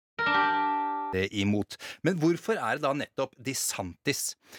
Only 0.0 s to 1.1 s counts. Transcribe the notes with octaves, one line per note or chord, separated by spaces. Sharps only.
A#4
D4
G4